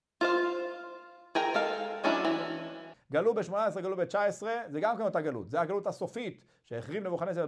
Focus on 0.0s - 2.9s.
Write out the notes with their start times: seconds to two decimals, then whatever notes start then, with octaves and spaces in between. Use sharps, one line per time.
0.21 F4 C5 F5
1.35 G#4 A#4 G5 A#5
1.54 G#3 A4 F5
2.04 D#3 F#3 C#4 D4 E4
2.25 E3